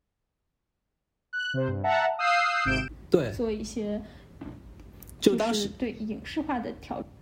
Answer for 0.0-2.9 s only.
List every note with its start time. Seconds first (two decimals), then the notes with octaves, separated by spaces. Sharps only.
1.33 F#6
1.54 C3 C5
1.68 G2
1.84 E5 F#5 A5 A#5
2.18 F5 D#6 E6 F#6 G6 C7
2.65 G#1 C3 G6 D7 E7